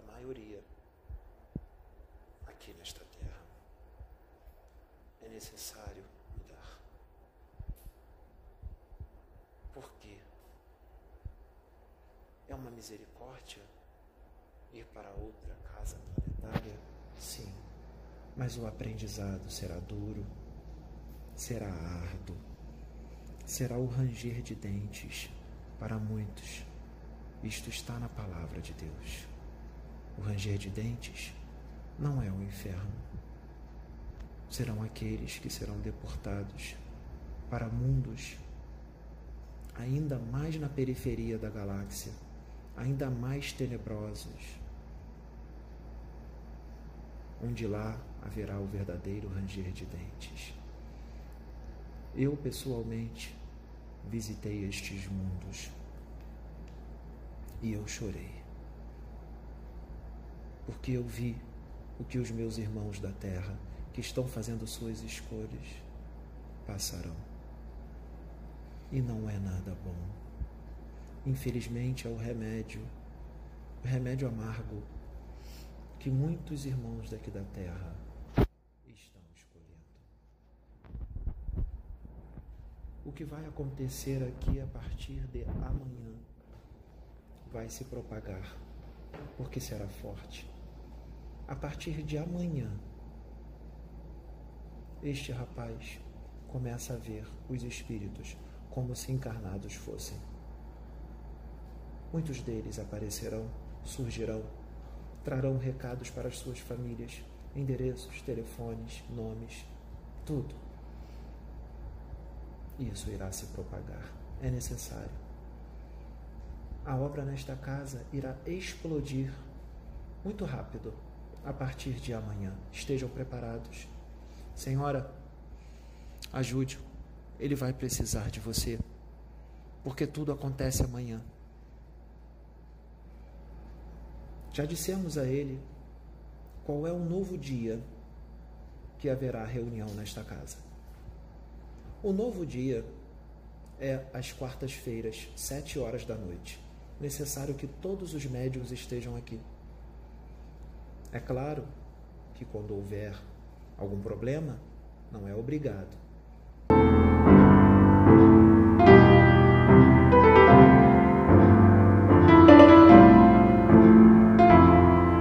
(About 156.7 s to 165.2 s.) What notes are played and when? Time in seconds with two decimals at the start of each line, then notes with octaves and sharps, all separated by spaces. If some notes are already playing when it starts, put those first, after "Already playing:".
Already playing: E1 E2 D3 A3 C4 A4
157.26 G1 G2 D3 G3 C4
158.06 E2 C3 E3 A3
158.79 F4
158.86 E2 B2 G3 G4
159.67 E2 C3 G3
160.12 B4
160.23 A4
160.36 G4
160.47 D2 C3 G3 C4 F4
161.28 A1 G2 F3 A3 C4
162.08 F2 D3 F3 C4
162.28 E4
162.48 D4
162.59 D4
162.69 E4
162.89 B1 A2 G3 C4 F4
163.69 A1 A2 F3 A3
164.39 F4
164.49 F1 F2 E3 E4